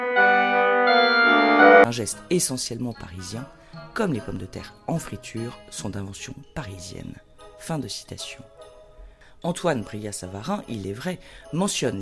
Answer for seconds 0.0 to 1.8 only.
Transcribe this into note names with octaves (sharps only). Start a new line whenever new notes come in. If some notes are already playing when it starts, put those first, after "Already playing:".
Already playing: B3
G3 F#5
B3
A#3 F5
D2
G2 F#5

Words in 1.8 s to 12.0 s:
un geste essentiellement parisien comme les pommes de terre en friture, sont d'invention parisienne. Fin de citation. Antoine Brillat-Savarin, il est vrai, mentionne